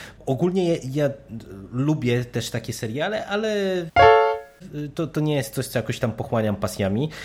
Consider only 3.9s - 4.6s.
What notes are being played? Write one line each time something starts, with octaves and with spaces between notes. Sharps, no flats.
A4 C#5 F5